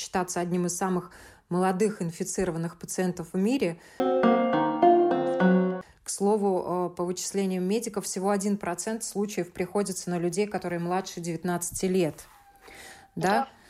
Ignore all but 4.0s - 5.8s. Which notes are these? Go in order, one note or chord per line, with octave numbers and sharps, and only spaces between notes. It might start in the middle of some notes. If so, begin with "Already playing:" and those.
Already playing: C4 F#4
A#3
D#3
F4
C4
F#3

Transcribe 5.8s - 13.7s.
К слову, э, по вычислениям медиков, всего 1% случаев приходится на людей, которые младше 19 лет. Да? да.